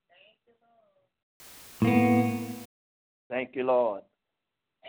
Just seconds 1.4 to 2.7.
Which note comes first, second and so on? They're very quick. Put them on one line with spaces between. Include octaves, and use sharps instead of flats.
A2 A#3 B3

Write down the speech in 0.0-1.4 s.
Thank you, Lord.